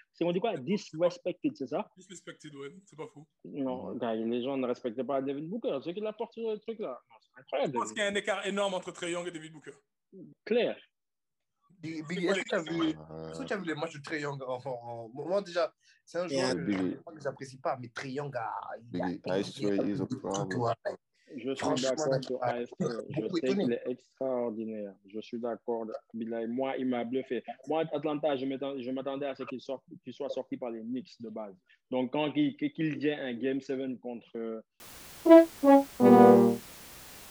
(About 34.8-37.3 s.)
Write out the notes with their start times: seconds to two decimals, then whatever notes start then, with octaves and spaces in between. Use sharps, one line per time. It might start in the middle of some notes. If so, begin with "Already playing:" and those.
35.27 E4
35.64 C#4
36.01 A#2 G3 A#3 B3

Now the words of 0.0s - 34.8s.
C'est on dit quoi? Disrespected, c'est ça? disrespected, ouais, c'est pas fou. Non, gars, les gens ne respectaient pas Devin Booker. Ceux qui l'apportent sur le truc là, non, c'est Je incroyable. pense qu'il y a un écart énorme entre Trey Young et David Booker. Clair. Biggie, est-ce que tu as vu, Euh, les matchs de Trey Young en, en- Moi, déjà, c'est un Yeah, joueur que je pas que j'apprécie pas, mais Trey Young a. il a- il a- a problem. Ouais. Je suis d'accord sur ah, AFP. Je sais qu'il est extraordinaire. Je suis d'accord. Moi, il m'a bluffé. Moi, Atlanta, je m'attendais à ce qu'il soit sorti par les Knicks de base. Donc, quand il, qu'il y ait un Game 7 contre,